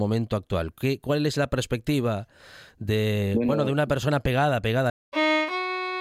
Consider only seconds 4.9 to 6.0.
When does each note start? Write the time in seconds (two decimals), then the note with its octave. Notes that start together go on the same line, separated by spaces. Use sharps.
5.14 D#4
5.50 F#4